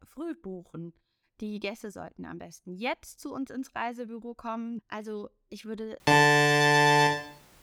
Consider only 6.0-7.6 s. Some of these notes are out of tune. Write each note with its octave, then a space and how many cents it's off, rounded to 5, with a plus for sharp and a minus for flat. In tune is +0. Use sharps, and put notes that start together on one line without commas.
D3 +0 A5 +0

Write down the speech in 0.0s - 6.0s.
früh buchen. Die Gäste sollten am besten jetzt zu uns ins Reisebüro kommen. Also ich würde